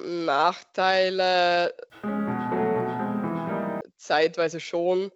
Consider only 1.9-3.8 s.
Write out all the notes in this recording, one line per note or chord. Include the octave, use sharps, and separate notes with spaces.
G#3 C#4
B2
F#3 A3
B2
G#3 C4
E3
G3 A#3 D#4